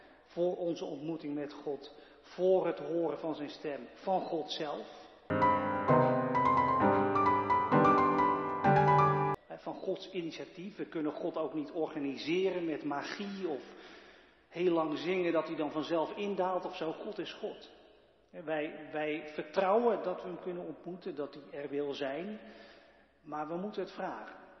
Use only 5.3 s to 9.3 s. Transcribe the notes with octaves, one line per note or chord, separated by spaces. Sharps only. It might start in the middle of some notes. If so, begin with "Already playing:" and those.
Already playing: G2 D#3 G#3 C4
B5
C3 D#3 B3 D#4 C6
B5
C6
B5
C6
G#2 G3 D4
D6
B5
B5
D#3 G3 B3 D4 C6
D6
C6
B5
D3 G3 D4 G5
G#5
B5
D6